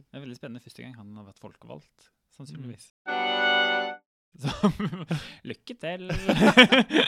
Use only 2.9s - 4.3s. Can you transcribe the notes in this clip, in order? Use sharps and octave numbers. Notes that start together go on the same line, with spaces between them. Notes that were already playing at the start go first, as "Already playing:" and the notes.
F#3 G3 B3 D4 F#5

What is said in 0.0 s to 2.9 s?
Det er veldig spennende første gang han har vært folkevalgt, sannsynligvis.